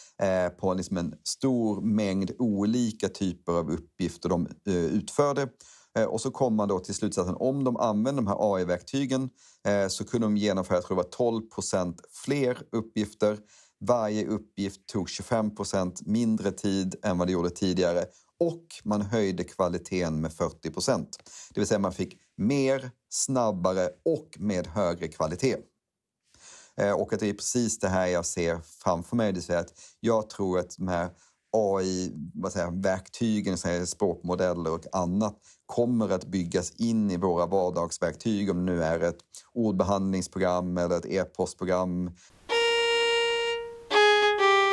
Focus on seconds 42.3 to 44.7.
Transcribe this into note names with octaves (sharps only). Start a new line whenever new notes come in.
A#4
G#4
G4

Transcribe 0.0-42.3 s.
eh, på liksom en stor mängd olika typer av uppgifter de eh, utförde. Eh, och så kom man då till slutsatsen om de använde de här AI-verktygen eh, så kunde de genomföra, jag tror det var 12 procent fler uppgifter. Varje uppgift tog 25 procent mindre tid än vad det gjorde tidigare och man höjde kvaliteten med 40 procent. Det vill säga man fick mer, snabbare och med högre kvalitet. Eh, och att det är precis det här jag ser framför mig. Det vill säga att jag tror att de här AI-verktygen, språkmodeller och annat kommer att byggas in i våra vardagsverktyg, om det nu är ett ordbehandlingsprogram eller ett e-postprogram,